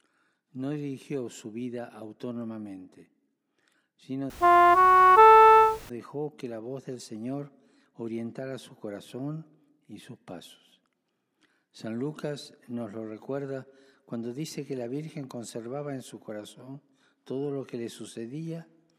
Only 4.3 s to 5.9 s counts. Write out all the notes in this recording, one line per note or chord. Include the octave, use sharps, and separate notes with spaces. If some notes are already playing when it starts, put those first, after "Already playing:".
F4
F#4
A4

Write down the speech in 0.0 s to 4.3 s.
No dirigió su vida autónomamente, sino